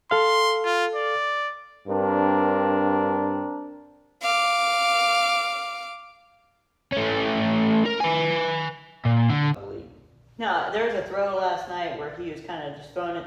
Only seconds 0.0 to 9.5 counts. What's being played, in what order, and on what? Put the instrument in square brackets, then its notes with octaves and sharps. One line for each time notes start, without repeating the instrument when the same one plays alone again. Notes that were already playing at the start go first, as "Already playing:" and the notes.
[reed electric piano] A4 F5 [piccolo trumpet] C6
[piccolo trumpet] F4
D5
[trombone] G2 [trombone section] C4 D4 A#4
[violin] F5 D6
[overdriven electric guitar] A3 C#4
A#4
B4 G#5
A#2
D3